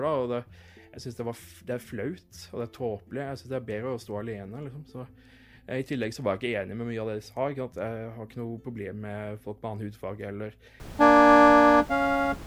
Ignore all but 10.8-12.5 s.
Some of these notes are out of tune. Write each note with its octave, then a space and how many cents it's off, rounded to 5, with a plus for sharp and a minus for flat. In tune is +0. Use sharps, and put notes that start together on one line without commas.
A#3 +0 D4 +0 G#5 +0
C#4 +0 F5 +0